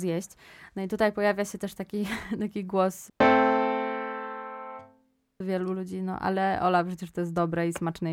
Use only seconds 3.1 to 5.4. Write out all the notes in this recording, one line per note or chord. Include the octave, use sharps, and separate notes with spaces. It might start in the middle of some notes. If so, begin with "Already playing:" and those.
A3 C4 A4